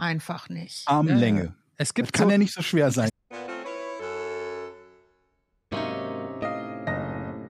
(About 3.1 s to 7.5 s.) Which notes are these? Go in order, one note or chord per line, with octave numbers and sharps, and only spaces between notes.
A#2 B3
A3 C4 C#4 F4 A4
E4 B4 C#5
F#2 A4
G#2 C3 F#3 A#3 C#4 D#4
A2 D#5 F5
F#1 D#5 A#6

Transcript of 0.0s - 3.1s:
einfach nicht. Armlänge. Es Das gibt kann so, ja nicht so schwer sein.